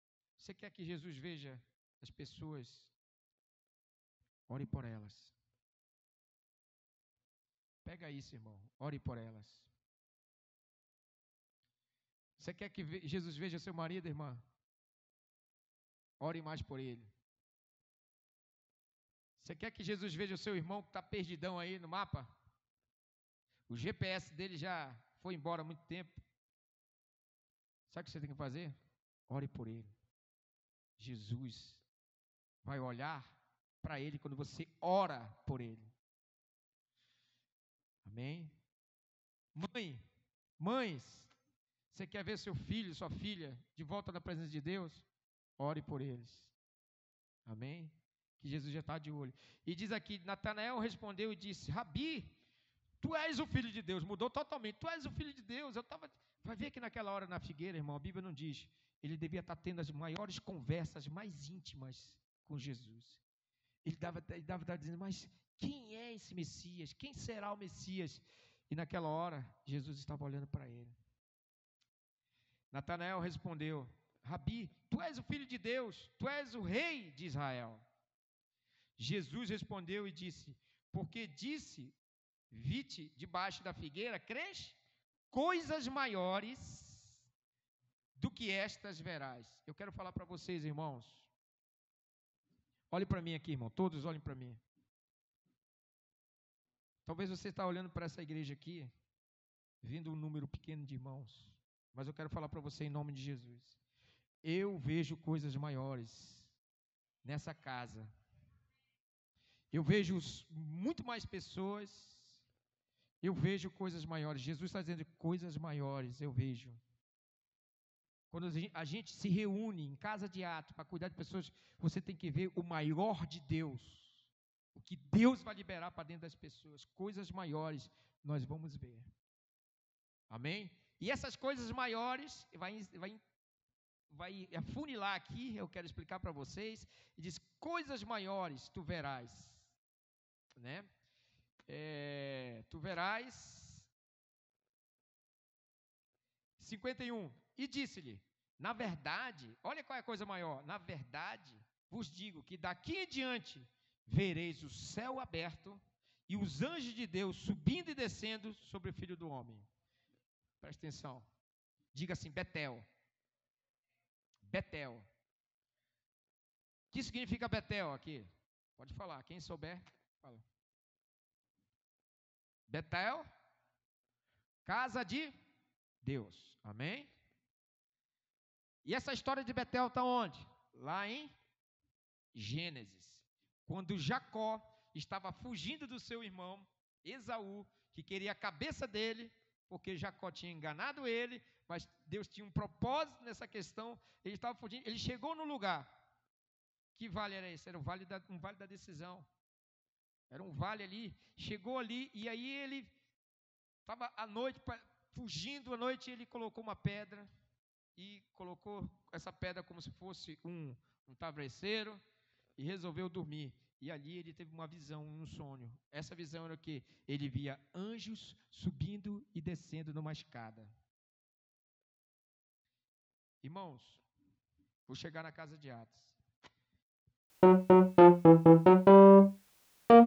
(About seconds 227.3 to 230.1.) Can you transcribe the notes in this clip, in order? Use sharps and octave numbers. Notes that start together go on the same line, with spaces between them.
F#3
F#3
F3
E3
E3
F#3
G3
A#3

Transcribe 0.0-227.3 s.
você quer que Jesus veja as pessoas? Ore por elas. Pega isso, irmão. Ore por elas. Você quer que Jesus veja seu marido, irmã? Ore mais por ele. Você quer que Jesus veja o seu irmão que está perdidão aí no mapa? O GPS dele já foi embora há muito tempo. Sabe o que você tem que fazer? Ore por ele. Jesus vai olhar para ele quando você ora por ele. Amém? Mãe, mães, você quer ver seu filho, sua filha de volta na presença de Deus? Ore por eles. Amém? Que Jesus já está de olho. E diz aqui: Natanael respondeu e disse: Rabi, tu és o filho de Deus. Mudou totalmente. Tu és o filho de Deus. Eu estava. Vai ver que naquela hora na figueira, irmão, a Bíblia não diz ele devia estar tendo as maiores conversas mais íntimas com Jesus. Ele dava, ele dava, dava dizendo, mas quem é esse Messias? Quem será o Messias? E naquela hora, Jesus estava olhando para ele. Natanael respondeu: Rabi, tu és o filho de Deus, tu és o rei de Israel. Jesus respondeu e disse: Porque disse, vi-te debaixo da figueira, crês? Coisas maiores do que estas verás. Eu quero falar para vocês, irmãos. Olhe para mim aqui, irmão. Todos olhem para mim. Talvez você está olhando para essa igreja aqui, vendo um número pequeno de irmãos. Mas eu quero falar para você em nome de Jesus. Eu vejo coisas maiores nessa casa. Eu vejo muito mais pessoas. Eu vejo coisas maiores. Jesus está dizendo coisas maiores. Eu vejo. Quando a gente se reúne em casa de ato para cuidar de pessoas, você tem que ver o maior de Deus. O que Deus vai liberar para dentro das pessoas. Coisas maiores nós vamos ver. Amém? E essas coisas maiores, vai, vai, vai afunilar aqui, eu quero explicar para vocês. E diz: coisas maiores tu verás. Né? É, tu verás. 51. E disse-lhe: Na verdade, olha qual é a coisa maior. Na verdade, vos digo que daqui em diante vereis o céu aberto e os anjos de Deus subindo e descendo sobre o filho do homem. Presta atenção. Diga assim: Betel. Betel. O que significa Betel aqui? Pode falar, quem souber, fala. Betel, casa de Deus. Amém? E essa história de Betel está onde? Lá em Gênesis. Quando Jacó estava fugindo do seu irmão Esaú, que queria a cabeça dele, porque Jacó tinha enganado ele, mas Deus tinha um propósito nessa questão. Ele estava fugindo, ele chegou no lugar. Que vale era esse? Era um vale da, um vale da decisão. Era um vale ali. Chegou ali e aí ele estava à noite, fugindo à noite, ele colocou uma pedra e colocou essa pedra como se fosse um, um travesseiro e resolveu dormir. E ali ele teve uma visão, um sonho. Essa visão era o que? Ele via anjos subindo e descendo numa escada. Irmãos, vou chegar na casa de Atos.